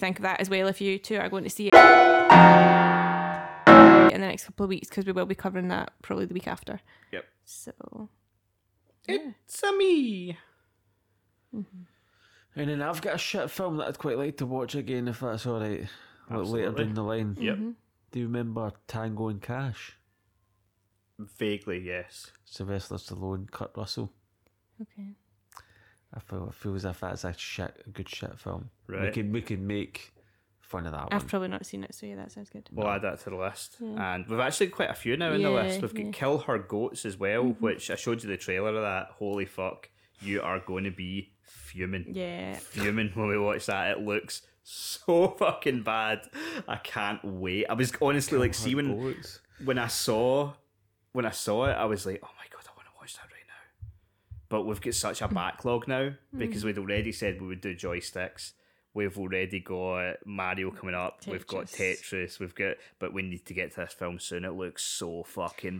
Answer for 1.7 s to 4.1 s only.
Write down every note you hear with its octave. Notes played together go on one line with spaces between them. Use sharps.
F4 B4 E5 F#5
F2 D#3 F#4 A#5
A1 A2 E3 F#3 E6